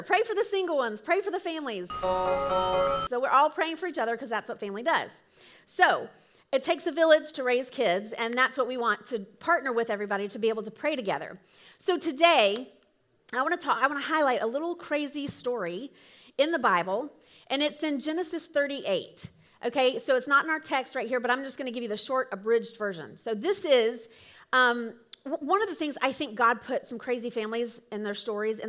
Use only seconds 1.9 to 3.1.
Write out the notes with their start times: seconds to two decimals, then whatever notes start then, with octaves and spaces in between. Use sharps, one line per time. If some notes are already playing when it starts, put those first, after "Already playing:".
Already playing: D#6
2.03 F#3
2.26 C#4 G#4
2.50 F#3 E6
2.73 C#4 G#4
2.87 E6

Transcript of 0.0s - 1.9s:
Pray for the single ones. Pray for the families.